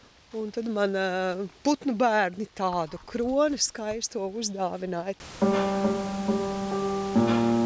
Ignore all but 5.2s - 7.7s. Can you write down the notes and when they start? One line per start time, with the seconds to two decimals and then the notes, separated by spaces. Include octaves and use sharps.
5.42 G3
5.84 G3
6.28 G3
6.71 G4
7.15 A#2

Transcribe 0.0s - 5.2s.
Un tad man uh, putnu bērni tādu kroni skaisto uzdāvināja.